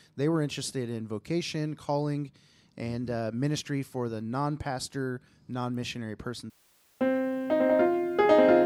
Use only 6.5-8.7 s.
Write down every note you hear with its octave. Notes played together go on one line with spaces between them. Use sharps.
C4
D#4
C4
D#4
F4
G#4
D#4
C4
F4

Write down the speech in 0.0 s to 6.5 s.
they were interested in vocation, calling, and uh, ministry for the non-pastor, non-missionary person.